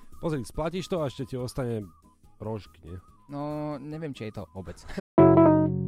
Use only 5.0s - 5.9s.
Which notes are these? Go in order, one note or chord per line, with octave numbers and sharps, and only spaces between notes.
F#2 C#3 F#3 E4
E4
D#4